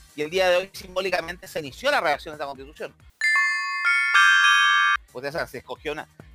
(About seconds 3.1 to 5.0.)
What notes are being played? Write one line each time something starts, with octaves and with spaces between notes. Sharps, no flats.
A6 C7
C#6
F6 C#7
D6 F6 G6 G#6 D#7 G7
D6 G#6 D#7 G7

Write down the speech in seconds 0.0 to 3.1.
y el día de hoy simbólicamente se inició la redacción de esta constitución.